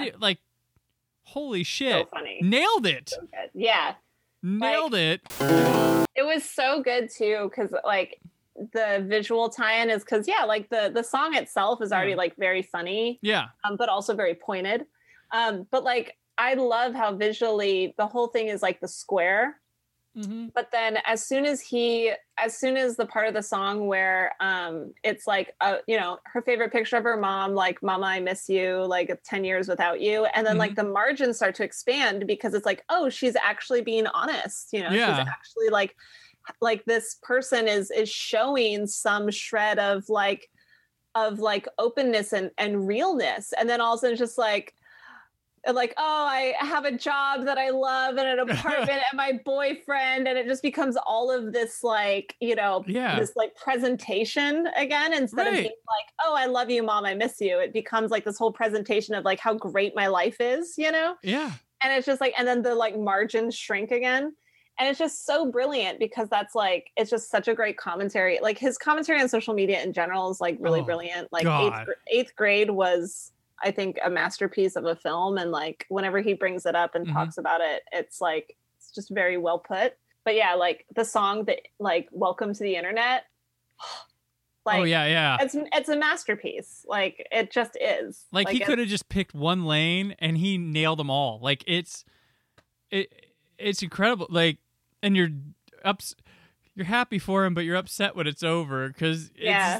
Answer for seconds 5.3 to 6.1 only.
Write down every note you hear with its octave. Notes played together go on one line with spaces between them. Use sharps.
C#3
E3
B3
C3
A3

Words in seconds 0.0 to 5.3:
video, like, holy shit, funny. nailed it, yeah. nailed it.